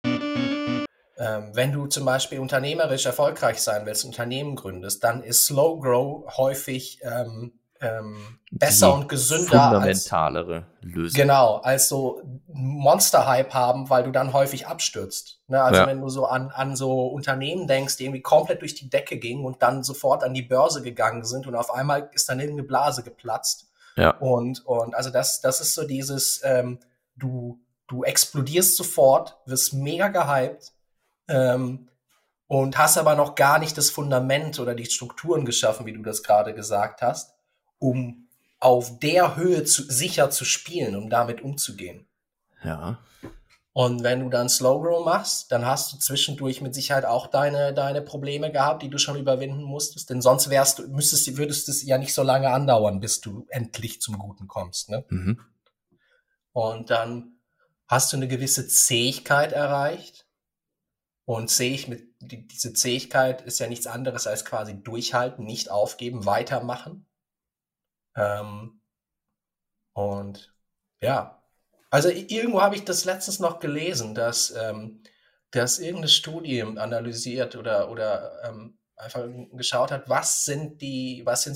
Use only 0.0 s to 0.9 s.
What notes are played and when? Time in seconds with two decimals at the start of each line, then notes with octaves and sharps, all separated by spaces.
0.04 B2 D4
0.21 D4
0.35 B2 C#4
0.51 D4
0.67 B2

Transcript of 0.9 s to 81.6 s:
ähm, wenn du zum Beispiel unternehmerisch erfolgreich sein willst, Unternehmen gründest, dann ist Slow Grow häufig ähm, ähm, besser und gesünder fundamentalere als, Lösung. Genau, als so Monster-Hype haben, weil du dann häufig abstürzt. Ne? Also ja. wenn du so an, an so Unternehmen denkst, die irgendwie komplett durch die Decke gingen und dann sofort an die Börse gegangen sind und auf einmal ist dann irgendeine Blase geplatzt. Ja. Und, und also das, das ist so dieses, ähm, du, du explodierst sofort, wirst mega gehypt, ähm, und hast aber noch gar nicht das Fundament oder die Strukturen geschaffen, wie du das gerade gesagt hast, um auf der Höhe zu, sicher zu spielen, um damit umzugehen. Ja. Und wenn du dann Slow Grow machst, dann hast du zwischendurch mit Sicherheit auch deine, deine Probleme gehabt, die du schon überwinden musstest. Denn sonst wärst du, müsstest, würdest es ja nicht so lange andauern, bis du endlich zum Guten kommst. Ne? Mhm. Und dann hast du eine gewisse Zähigkeit erreicht. Und ich mit, die, diese Zähigkeit ist ja nichts anderes als quasi durchhalten, nicht aufgeben, weitermachen. Ähm, und ja, also irgendwo habe ich das letztens noch gelesen, dass, ähm, dass irgendeine Studie analysiert oder, oder ähm, einfach geschaut hat, was sind die, was sind